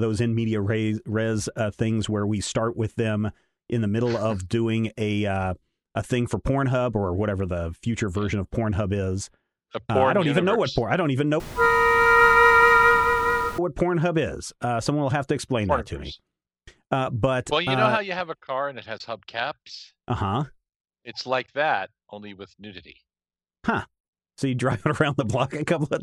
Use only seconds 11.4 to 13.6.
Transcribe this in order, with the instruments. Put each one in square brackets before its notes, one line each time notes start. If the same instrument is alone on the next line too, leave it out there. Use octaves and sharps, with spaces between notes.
[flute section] A#4 B5 D#6 F6